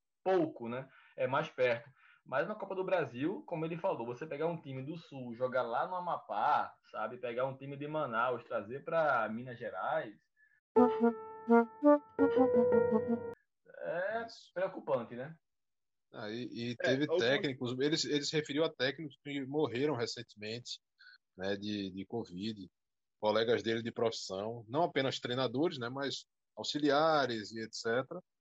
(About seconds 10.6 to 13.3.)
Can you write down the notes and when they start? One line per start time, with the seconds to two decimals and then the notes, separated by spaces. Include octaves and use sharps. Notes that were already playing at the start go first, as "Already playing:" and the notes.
10.76 B3 A4
11.00 A#3
11.48 A#3
11.83 D4
12.19 C#4 A#4
12.36 C4 B4
12.54 A#3 B4
12.72 A3 A#4
12.90 A3
13.07 A#3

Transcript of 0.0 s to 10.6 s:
pouco, né? É mais perto. Mas na Copa do Brasil, como ele falou, você pegar um time do Sul, jogar lá no Amapá, sabe? Pegar um time de Manaus, trazer para Minas Gerais,